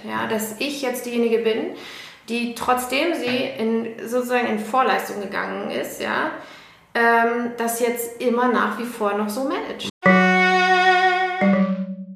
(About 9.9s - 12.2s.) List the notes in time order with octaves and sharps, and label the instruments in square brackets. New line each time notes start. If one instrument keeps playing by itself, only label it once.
[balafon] F#3 [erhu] F#4
[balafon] G3
F#3